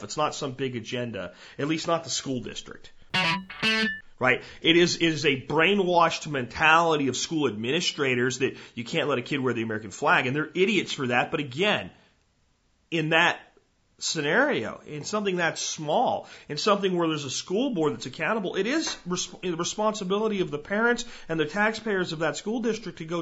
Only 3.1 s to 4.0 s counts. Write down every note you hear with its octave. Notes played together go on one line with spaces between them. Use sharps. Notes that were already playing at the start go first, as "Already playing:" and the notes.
F#3
E3
A3